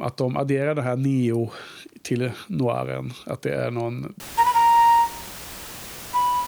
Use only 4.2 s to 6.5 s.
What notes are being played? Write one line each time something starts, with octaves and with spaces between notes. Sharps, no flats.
A#5
B5
A#5
B5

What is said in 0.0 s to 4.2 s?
att de adderar det här Neo till noiren. Att det är någon